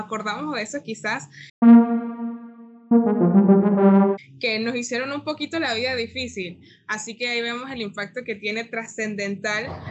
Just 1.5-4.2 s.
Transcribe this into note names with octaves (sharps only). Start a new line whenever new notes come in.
A#3
A#3
G#3
F3
G3
G3
G#3
G3